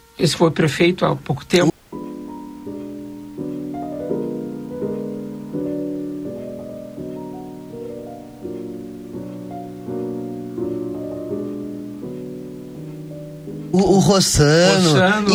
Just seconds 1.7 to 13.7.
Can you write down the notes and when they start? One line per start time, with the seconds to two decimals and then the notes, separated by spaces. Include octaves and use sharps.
1.92 F3 G#3 B3 D4 B5
2.28 A#5
2.65 B2 G#3 D4
3.37 D3 F#3 B3 D4
3.74 F5
3.82 D#5
3.92 D5
4.00 B4
4.09 D3 F3 G#3 B3 A#4
4.71 B4
4.80 D3 G#3 B3 D4 A#4
5.53 D3 F#3 D4 B4
5.65 D5
5.77 B4
6.25 B2 G#3 B3 D4 D5
6.36 D#5
6.47 D5
6.59 D#5
6.69 D5
6.97 D3 F#3 B3 D4 D#5
7.16 A#5
7.33 F#5
7.70 B2 A#3 D4 A#4
7.81 B4
7.89 D5
7.98 D#5
8.06 F5
8.42 A#2 F#3 A#3 D4
9.13 B2 F#3 D4
9.50 F5
9.86 B2 F#3 A#3 D4
10.57 A#2 F#3 D4
10.94 D#5
11.03 D5
11.11 D#5
11.30 B2 G#3 D4
12.02 D3 F#3 B3 B4
12.75 D#3 F#3 D4
13.11 D5
13.47 D#3 G#3 B3 D4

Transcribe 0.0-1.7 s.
esse foi prefeito há pouco tempo.